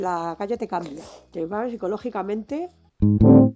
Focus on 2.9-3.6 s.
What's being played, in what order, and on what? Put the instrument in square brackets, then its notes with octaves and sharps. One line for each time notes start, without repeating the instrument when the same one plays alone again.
[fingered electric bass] G#2
[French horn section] D#2 D3 G3 C4 [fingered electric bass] A2